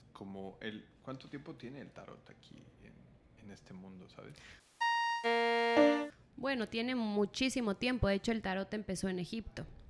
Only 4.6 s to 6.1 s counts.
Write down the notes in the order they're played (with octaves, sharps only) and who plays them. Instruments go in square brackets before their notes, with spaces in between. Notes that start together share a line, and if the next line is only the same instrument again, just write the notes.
[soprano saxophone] A#5
A#3
[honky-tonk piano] D4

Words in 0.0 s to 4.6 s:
como el, ¿cuánto tiempo tiene el tarot aquí en, este mundo, sabes?